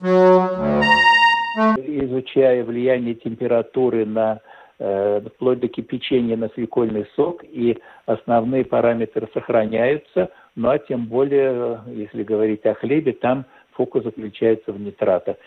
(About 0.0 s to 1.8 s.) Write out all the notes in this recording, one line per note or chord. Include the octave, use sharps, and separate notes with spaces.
F#3
D2
A#5
A3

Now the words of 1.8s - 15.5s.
изучая влияние температуры на э, вплоть до кипячения на свекольный сок, и основные параметры сохраняются, ну а тем более, если говорить о хлебе, там фокус заключается в нитратах.